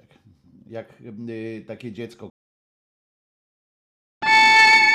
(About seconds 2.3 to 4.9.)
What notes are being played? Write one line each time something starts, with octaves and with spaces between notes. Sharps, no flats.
A5 C#7